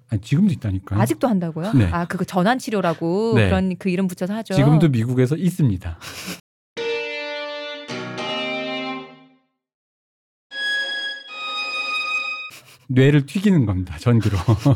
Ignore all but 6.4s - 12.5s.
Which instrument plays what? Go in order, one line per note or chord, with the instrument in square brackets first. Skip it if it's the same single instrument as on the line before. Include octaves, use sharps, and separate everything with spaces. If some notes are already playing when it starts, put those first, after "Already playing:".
[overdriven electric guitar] D4 [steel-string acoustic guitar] A#4
[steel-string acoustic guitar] B2 D#3 F#3
[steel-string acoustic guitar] D#2 D#5 G5 [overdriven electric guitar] C4
[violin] G#6
D#6